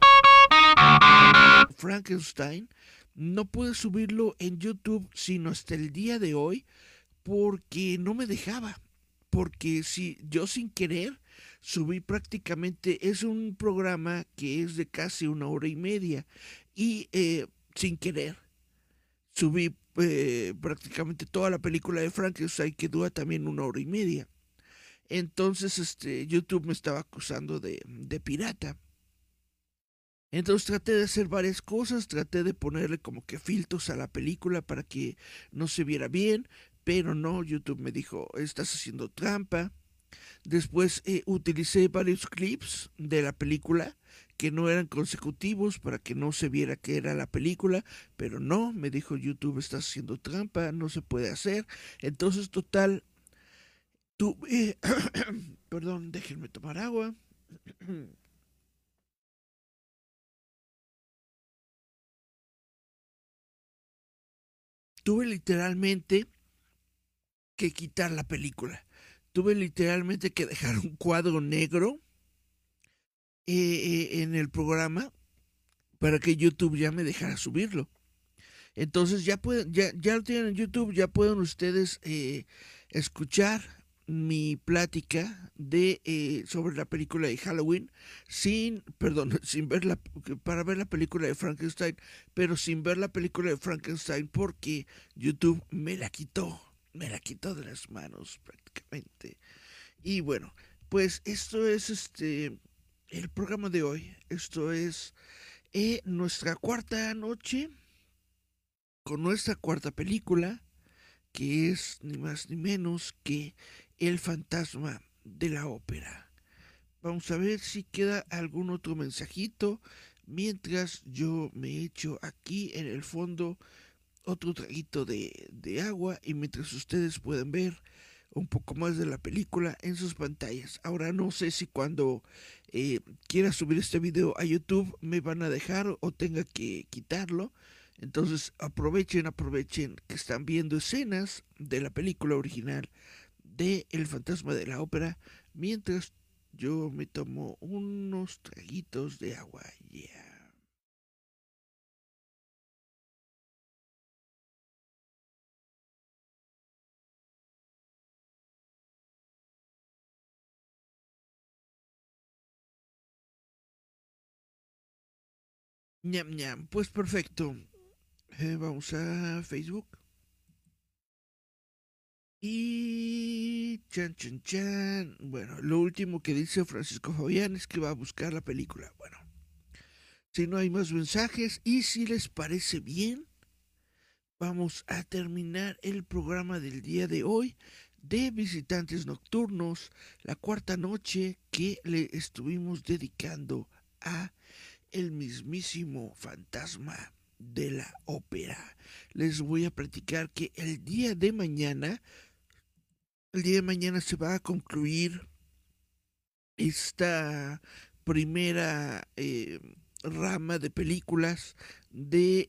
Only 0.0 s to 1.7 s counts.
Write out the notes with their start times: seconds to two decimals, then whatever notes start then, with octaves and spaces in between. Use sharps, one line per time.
0.02 C#5
0.24 C#5
0.51 D#4
0.77 D2
1.01 D3 G#3
1.34 G#3 C#4